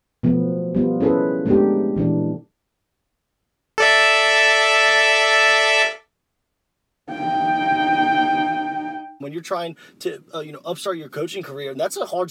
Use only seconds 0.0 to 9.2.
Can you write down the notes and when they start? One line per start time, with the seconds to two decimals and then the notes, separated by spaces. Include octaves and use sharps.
0.23 B2 F3 A3 B3
0.75 G3 B3 F4
1.00 C#4 E4 G#4 A4 B4
1.46 G#3 A3 B3 D4 D#4 G4
1.96 A#2 E3 D4
3.78 A4 D5 E5
7.11 D#4 G5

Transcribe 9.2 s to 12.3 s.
when you're trying to, uh, you know, upstart your coaching career, and that's a hard